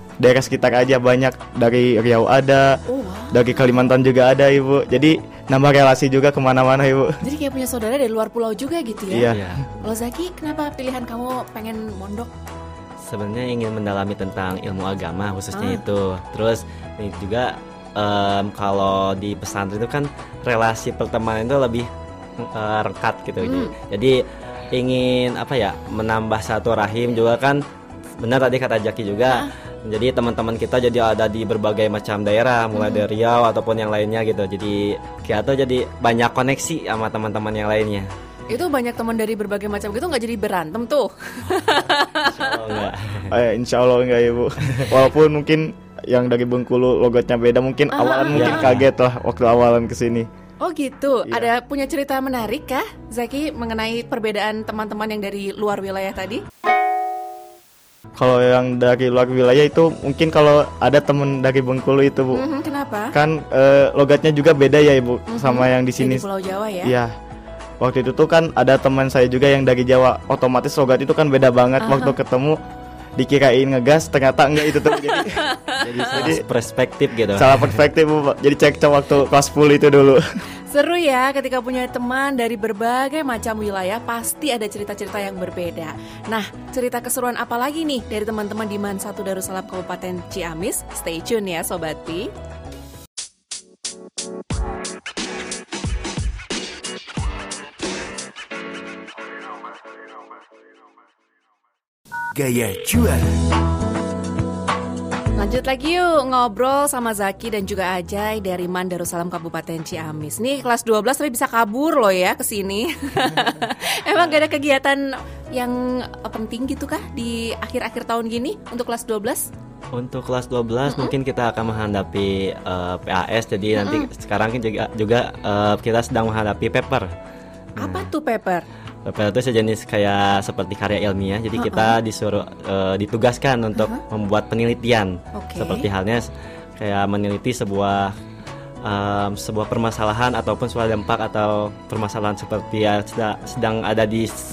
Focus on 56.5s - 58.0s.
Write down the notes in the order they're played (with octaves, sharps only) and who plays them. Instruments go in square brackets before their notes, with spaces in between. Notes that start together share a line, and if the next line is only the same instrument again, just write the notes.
[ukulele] F4 G#4 D#5 F#5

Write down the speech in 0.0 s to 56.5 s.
daerah sekitar aja banyak dari Riau ada, Oh, wow. dari Kalimantan juga ada ibu. Jadi nambah relasi juga ke mana-mana ibu. Jadi kayak punya saudara dari luar pulau juga gitu ya? Iya. Iya. Kalau Zaki, kenapa pilihan kamu pengen mondok? Sebenarnya ingin mendalami tentang ilmu agama khususnya Ah. itu. Terus ini juga em, kalau di pesantren itu kan relasi pertemanan itu lebih eh, rekat gitu. Hmm. Jadi ingin apa ya menambah satu rahim juga kan benar tadi kata Jaki juga. Jadi teman-teman kita jadi ada di berbagai macam daerah, mulai dari Riau ataupun yang lainnya gitu. Jadi kita jadi banyak koneksi sama teman-teman yang lainnya. Itu banyak teman dari berbagai macam gitu nggak jadi berantem tuh. Eh, insya Allah enggak ibu. Walaupun mungkin yang dari Bengkulu logatnya beda, mungkin Ah. awalan mungkin Ya. kaget lah waktu awalan ke sini. Oh gitu, Iya. ada punya cerita menarik kah Zaki mengenai perbedaan teman-teman yang dari luar wilayah tadi?